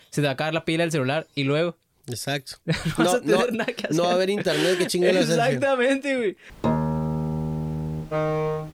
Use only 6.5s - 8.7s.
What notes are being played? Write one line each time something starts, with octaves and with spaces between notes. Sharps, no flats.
D#2
D#3